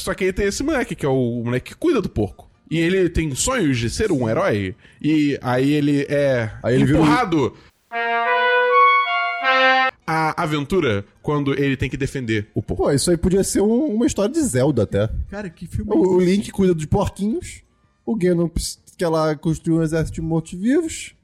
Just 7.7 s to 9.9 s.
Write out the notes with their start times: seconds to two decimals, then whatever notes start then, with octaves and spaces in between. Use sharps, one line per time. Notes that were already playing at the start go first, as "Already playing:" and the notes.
7.93 A#3
8.26 B4
8.70 C#6
9.06 F5
9.43 C4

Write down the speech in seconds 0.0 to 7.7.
Só que aí tem esse moleque, que é o moleque que cuida do porco. E ele tem sonhos de ser um herói. E aí ele é Aí ele empurrado